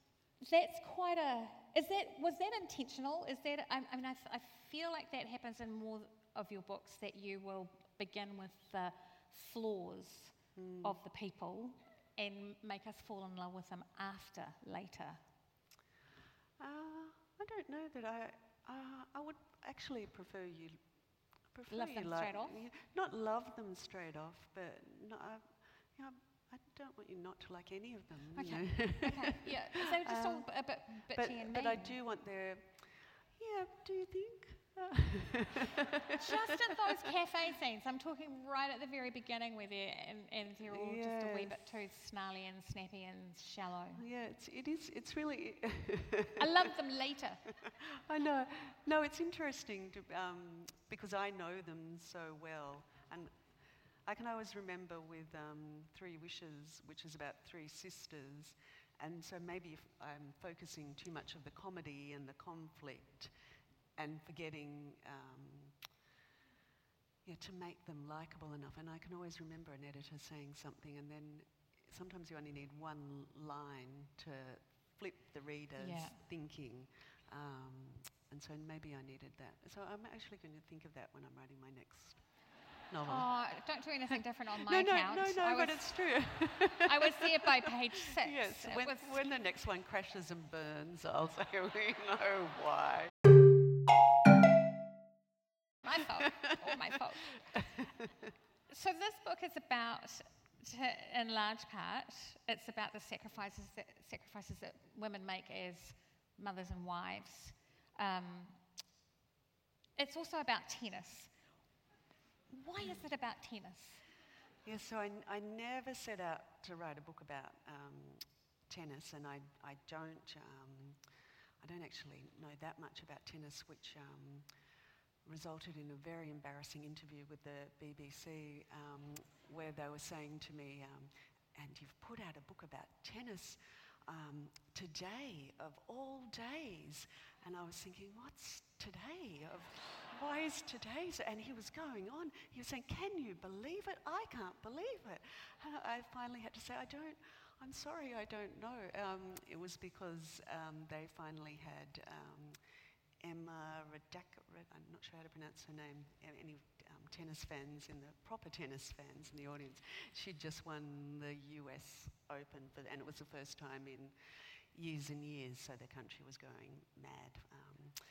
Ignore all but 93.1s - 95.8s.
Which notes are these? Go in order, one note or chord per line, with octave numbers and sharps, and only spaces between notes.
C#3 G4
F5 G#5 A#5
D3 G3 C4 F6 D7
E5